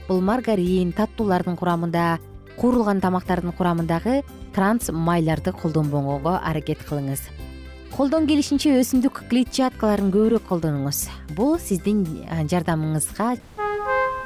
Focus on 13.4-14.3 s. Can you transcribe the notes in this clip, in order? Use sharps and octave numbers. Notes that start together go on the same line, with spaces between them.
G#4
C5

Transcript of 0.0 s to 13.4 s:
бул маргарин таттуулардын курамында куурулган тамактардын курамындагы транс майларды колдонбогонго аракет кылыңыз. Колдон келишинче өсүмдүк клетчаткаларын көбүрөөк колдонуңуз. Бул сиздин жардамыңызга